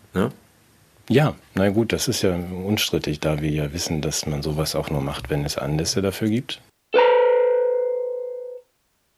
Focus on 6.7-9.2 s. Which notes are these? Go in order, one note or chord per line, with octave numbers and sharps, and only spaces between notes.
A4 B4 C5 A#5